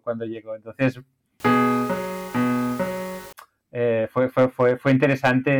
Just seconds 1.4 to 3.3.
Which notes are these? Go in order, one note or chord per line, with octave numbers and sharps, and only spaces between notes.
B2 G#4
F#3
B2
F#3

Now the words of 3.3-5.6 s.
eh, fue, fue, fue, fue, interesante